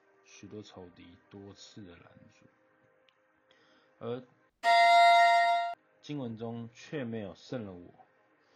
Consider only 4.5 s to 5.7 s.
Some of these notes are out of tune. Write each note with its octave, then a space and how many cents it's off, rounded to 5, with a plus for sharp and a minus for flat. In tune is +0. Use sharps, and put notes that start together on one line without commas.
F5 -15 A#5 +0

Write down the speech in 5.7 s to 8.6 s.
经文中却没有胜了我，